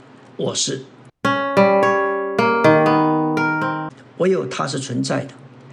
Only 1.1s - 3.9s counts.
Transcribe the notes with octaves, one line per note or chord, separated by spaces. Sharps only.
C#4
G3
C#5
A#3
D#3
B3
A#4
C4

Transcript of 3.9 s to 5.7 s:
唯有他是存在的。